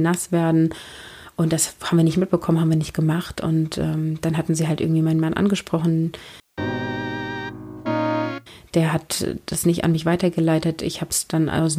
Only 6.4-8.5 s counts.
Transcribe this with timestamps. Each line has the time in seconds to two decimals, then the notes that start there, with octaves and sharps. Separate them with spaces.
6.58 G#1 B2 D#3 G4 A#5
7.86 A#2 C#4 D#4 F4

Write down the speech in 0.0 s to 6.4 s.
nass werden. Und das haben wir nicht mitbekommen, haben wir nicht gemacht. Und ähm, dann hatten sie halt irgendwie meinen Mann angesprochen,